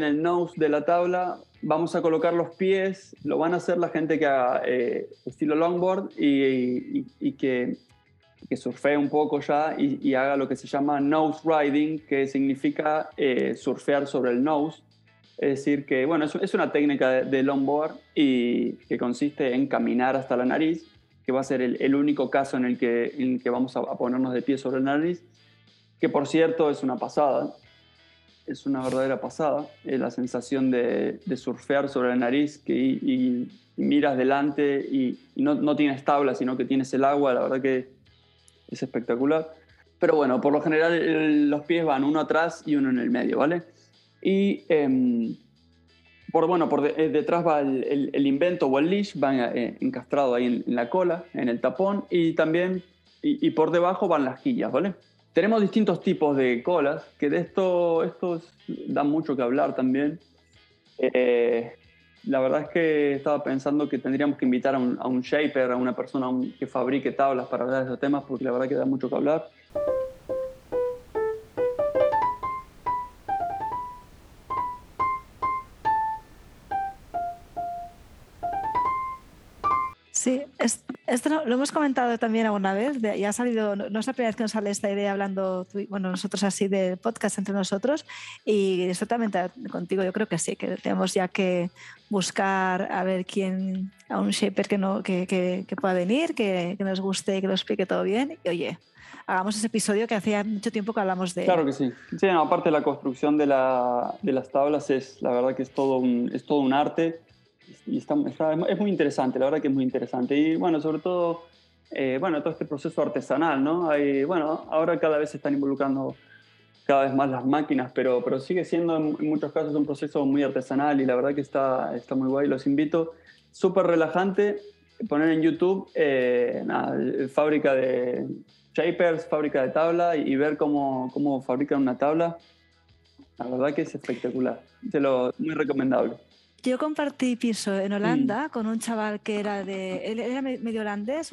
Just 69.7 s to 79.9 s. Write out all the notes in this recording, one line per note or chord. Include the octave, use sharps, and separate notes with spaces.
D5
C5
C5
B4
A4
B4
D5
C5
D5
A5
B5
C6
B5
G5
F5
G5
A5
B5
C6
B5
C6
C6
A5
G5
F5
F5
F5
G5
A5
B5
C6
D6
C6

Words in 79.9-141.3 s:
Sí, esto lo, hemos comentado también alguna vez, ya ha salido, no, es la primera vez que nos sale esta idea hablando, bueno, nosotros así de podcast entre nosotros, y exactamente contigo yo creo que sí, que tenemos ya que buscar a ver quién, a un shaper que, no, que, que, pueda venir, que, que, nos guste que lo explique todo bien, y oye, hagamos ese episodio que hacía mucho tiempo que hablamos de Claro que sí. Sí, aparte la construcción de, la, de las tablas es, la verdad que es todo un, es todo un arte y está, es muy interesante, la verdad que es muy interesante. Y bueno, sobre todo, eh, bueno, todo este proceso artesanal, ¿no? Hay, bueno, ahora cada vez se están involucrando cada vez más las máquinas, pero, pero sigue siendo en, muchos casos un proceso muy artesanal y la verdad que está, está muy guay. Los invito, súper relajante, poner en YouTube eh, fábrica de shapers, fábrica de tabla y, ver cómo, cómo fabrican una tabla. La verdad que es espectacular, te lo muy recomendable. Yo compartí piso en Holanda con un chaval que era de. Él era medio holandés,